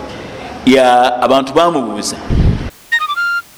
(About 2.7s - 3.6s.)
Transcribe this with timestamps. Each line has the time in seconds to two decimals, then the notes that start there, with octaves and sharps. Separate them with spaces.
2.92 A#6
3.00 D#6
3.08 D6
3.16 F6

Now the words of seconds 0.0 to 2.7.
abantu bamubuuza